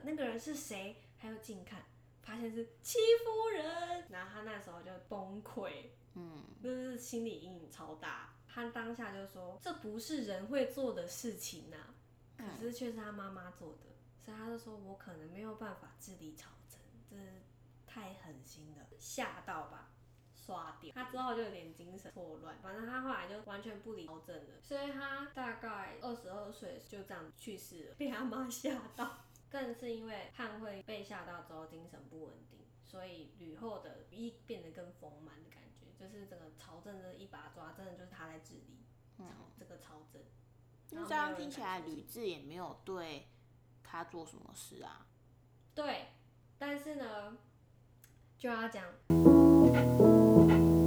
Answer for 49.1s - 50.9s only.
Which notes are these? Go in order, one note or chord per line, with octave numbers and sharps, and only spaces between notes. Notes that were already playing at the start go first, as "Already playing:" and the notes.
Already playing: E2
E3 C#4
B2
A3 E4
E2